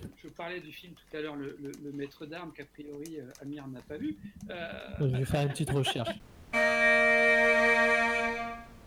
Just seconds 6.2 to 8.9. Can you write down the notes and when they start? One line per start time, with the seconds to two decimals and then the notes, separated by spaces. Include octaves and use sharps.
6.54 A#3 D#5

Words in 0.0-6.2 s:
je parlais du film tout à l'heure, le, le- le Maître d'armes, qu'a priori euh, Amir n'a pas vu. Euh, Je vais faire une petite recherche.